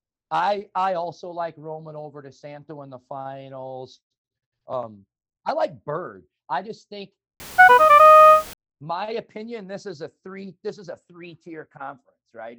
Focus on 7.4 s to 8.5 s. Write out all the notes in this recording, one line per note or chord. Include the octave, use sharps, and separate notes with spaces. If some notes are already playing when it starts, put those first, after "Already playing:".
F#5
B4
D#5
D5
D#5